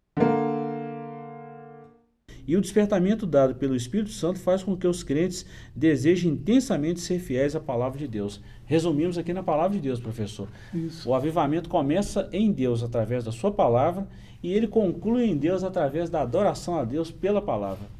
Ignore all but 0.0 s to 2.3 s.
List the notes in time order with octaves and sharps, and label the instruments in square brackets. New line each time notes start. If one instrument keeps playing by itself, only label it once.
[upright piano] D3 A#3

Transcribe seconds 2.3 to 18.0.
E o despertamento dado pelo Espírito Santo faz com que os crentes desejem intensamente ser fiéis à palavra de Deus. Resumimos aqui na palavra de Deus, professor. Isso. O avivamento começa em Deus através da sua palavra e ele conclui em Deus através da adoração a Deus pela palavra.